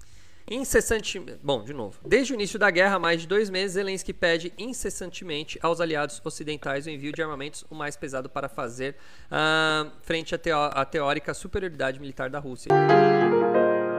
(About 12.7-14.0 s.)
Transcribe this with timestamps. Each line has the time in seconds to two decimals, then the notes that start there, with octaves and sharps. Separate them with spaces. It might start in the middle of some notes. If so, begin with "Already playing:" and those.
Already playing: D3 A#3 F4 G4
12.89 G3 F4 G#4
13.21 A#2 G#4
13.31 A#4
13.41 F4 G#4
13.54 A#2 C5 D#5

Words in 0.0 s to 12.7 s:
Incessantemente. Bom, de novo. Desde o início da guerra, há mais de dois meses, Zelensky pede incessantemente aos aliados ocidentais o envio de armamentos o mais pesado para fazer uh, frente à, à, teórica superioridade militar da Rússia.